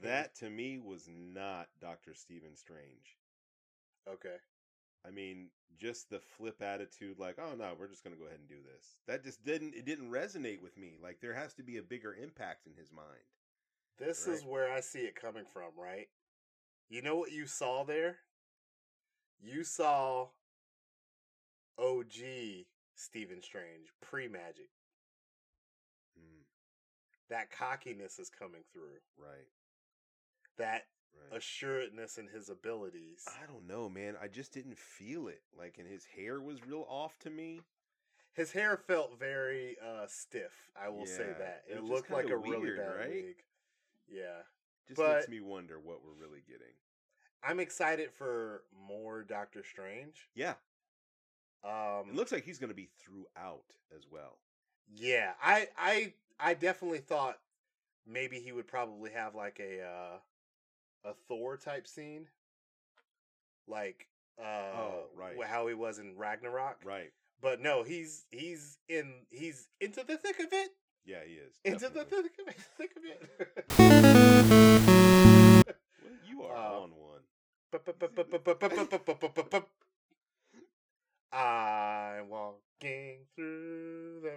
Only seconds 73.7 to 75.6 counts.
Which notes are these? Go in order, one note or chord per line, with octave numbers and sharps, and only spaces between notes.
A2 F#4
D4
C#4
B3
A3
F#3
A2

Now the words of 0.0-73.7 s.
That to me was not Doctor Stephen Strange. Okay. I mean, just the flip attitude, like, oh no, we're just gonna go ahead and do this. That just didn't it didn't resonate with me. Like there has to be a bigger impact in his mind. This is where I see it coming from, right? You know what you saw there? You saw OG Stephen Strange, pre magic. Mm, That cockiness is coming through. right, That right. assuredness in his abilities. I don't know, man. I just didn't feel it. Like, and his hair was real off to me. His hair felt very uh stiff, I will say that. it It looked like a really weird, bad right? wig. Yeah. Just But- makes me wonder what we're really getting. I'm excited for more Doctor Strange. Yeah, Um it looks like he's going to be throughout as well. Yeah, I I I definitely thought maybe he would probably have like a uh a Thor type scene. Like uh Oh, right. how he was in Ragnarok. Right? But no, he's he's in he's into the thick of it. Yeah, he is. Into the definitely. thick of it. Thick of it.